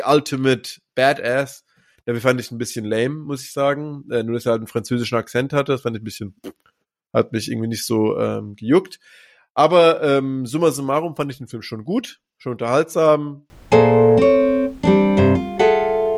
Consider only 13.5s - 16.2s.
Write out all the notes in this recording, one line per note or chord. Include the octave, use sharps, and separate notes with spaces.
A#2 E4 G#4 A4 C5 G#5
C4 C#5
G3 C4 D4
G2 C3 C5
F4
F4 G#4 A4 E5 F#5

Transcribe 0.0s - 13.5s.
Ultimate Badass Dafür fand ich ein bisschen lame, muss ich sagen. Äh, nur, dass er halt einen französischen Akzent hatte, das fand ich ein bisschen, hat mich irgendwie nicht so ähm, gejuckt. Aber ähm, summa summarum fand ich den Film schon gut, schon unterhaltsam.